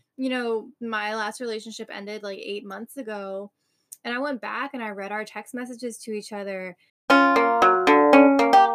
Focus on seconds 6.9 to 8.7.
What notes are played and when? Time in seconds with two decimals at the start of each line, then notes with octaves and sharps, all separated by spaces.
7.10 C#4 F4
7.36 A#3
7.62 F#3
7.87 D3
8.13 C#4
8.39 A#3
8.53 G4